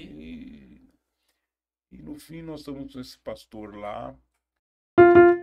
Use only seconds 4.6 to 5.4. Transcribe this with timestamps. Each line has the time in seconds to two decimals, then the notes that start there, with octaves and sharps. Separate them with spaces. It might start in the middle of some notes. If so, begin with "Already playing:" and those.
4.98 F4
5.15 F4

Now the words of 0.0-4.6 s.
E, e no fim nós estamos com esse pastor lá.